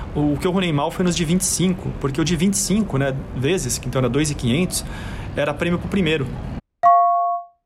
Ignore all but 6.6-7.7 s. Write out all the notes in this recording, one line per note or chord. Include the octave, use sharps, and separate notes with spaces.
F5 C#6